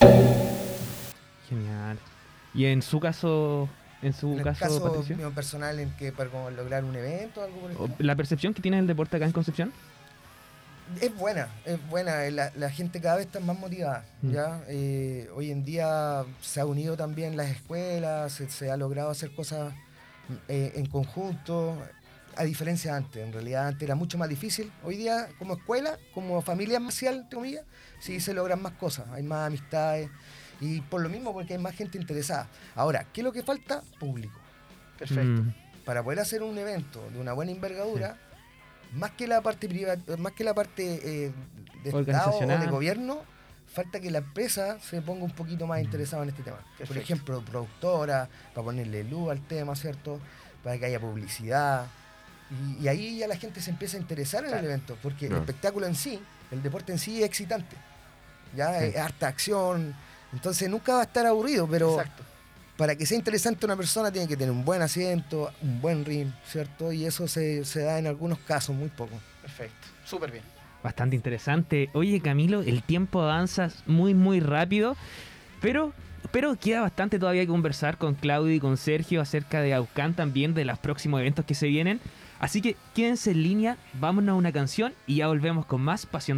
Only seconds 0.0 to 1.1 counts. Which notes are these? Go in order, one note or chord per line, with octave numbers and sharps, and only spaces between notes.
B2 D#3 F#3 G3 A#3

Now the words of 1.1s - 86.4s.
Genial. Y en su caso, en su En el caso, caso Patricio, mío personal, en que para como lograr un evento algo por el o estilo. la percepción que tiene el deporte acá en Concepción. Es buena, es buena. eh, La, la gente cada vez está más motivada. Mm. ¿ya? Eh, hoy en día se ha unido también las escuelas, se, se ha logrado hacer cosas eh, en conjunto, a diferencia de antes. En realidad antes era mucho más difícil. Hoy día, como escuela, como familia marcial, entre comillas, sí se logran más cosas, hay más amistades. Y por lo mismo, porque hay más gente interesada. Ahora, ¿qué es lo que falta? Público. Perfecto. Mm, para poder hacer un evento de una buena envergadura, más que la parte priva- más que la parte eh, de Estado o de gobierno, falta que la empresa se ponga un poquito más interesada en este tema. Por ejemplo, productora, para ponerle luz al tema, ¿cierto? Para que haya publicidad. Y, y ahí ya la gente se empieza a interesar en Claro. el evento, porque el espectáculo en sí, el deporte en sí es excitante. Ya Sí. es harta acción. Entonces nunca va a estar aburrido, pero Exacto. para que sea interesante una persona tiene que tener un buen asiento, un buen ring, ¿cierto? Y eso se, se da en algunos casos, muy poco. Perfecto. Súper bien. Bastante interesante. Oye, Camilo, el tiempo avanza muy, muy rápido, pero, pero queda bastante todavía que conversar con Claudio y con Sergio acerca de Aucán también, de los próximos eventos que se vienen. Así que quédense en línea, vámonos a una canción y ya volvemos con más Pasión